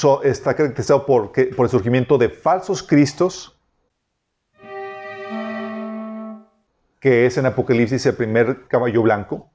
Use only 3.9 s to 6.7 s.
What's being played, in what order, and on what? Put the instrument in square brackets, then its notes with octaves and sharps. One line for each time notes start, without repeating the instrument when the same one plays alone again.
[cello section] G4 D#5
[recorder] A3